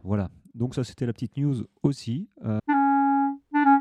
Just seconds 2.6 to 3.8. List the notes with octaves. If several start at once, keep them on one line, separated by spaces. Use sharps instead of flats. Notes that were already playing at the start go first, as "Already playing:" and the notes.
D4
C#4
D4
C#4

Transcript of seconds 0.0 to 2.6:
Voilà. Donc ça, c'était la petite news aussi.